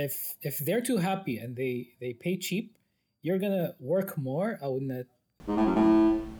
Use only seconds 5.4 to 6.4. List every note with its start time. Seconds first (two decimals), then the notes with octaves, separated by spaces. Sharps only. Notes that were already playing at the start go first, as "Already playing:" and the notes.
5.48 G#2
5.57 A2
5.66 F#2
5.76 A2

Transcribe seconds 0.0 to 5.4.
If if they're too happy and they they pay cheap, you're gonna work more او ان